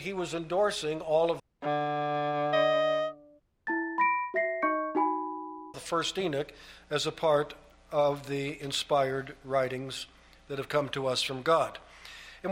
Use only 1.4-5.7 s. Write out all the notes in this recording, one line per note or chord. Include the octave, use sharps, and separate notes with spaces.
D3
D#5
E4 A5 A6
B5 A#6 D7
F#4 E5 A#6 C7
D#4 D#5 C#6 G6 C#7
D#4 F#4 G#5 B5